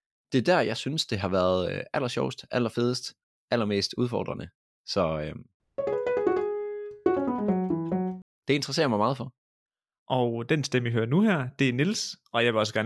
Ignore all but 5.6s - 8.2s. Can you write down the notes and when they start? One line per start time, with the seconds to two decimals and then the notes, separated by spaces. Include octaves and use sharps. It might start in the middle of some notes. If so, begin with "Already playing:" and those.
5.78 C#5
5.87 G#4
5.92 B4
6.06 B4
6.17 G#4
6.27 F#4
6.36 G#4
7.06 F#4
7.16 C#4
7.27 B3
7.38 G#3
7.48 F#3
7.70 E3
7.92 F#3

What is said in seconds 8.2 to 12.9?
det interesserer mig meget for. Og den stemme, I hører nu her, det er Nils, og jeg vil også gerne